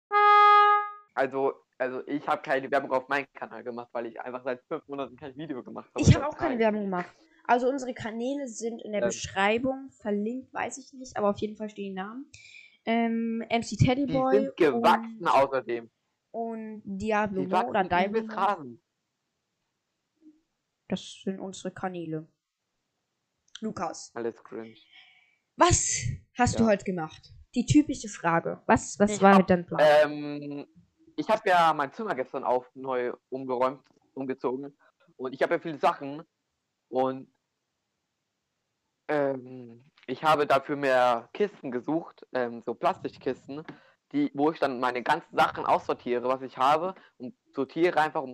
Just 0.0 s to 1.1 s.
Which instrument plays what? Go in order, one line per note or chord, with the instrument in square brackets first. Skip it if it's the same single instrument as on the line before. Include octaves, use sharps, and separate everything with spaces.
[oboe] G#4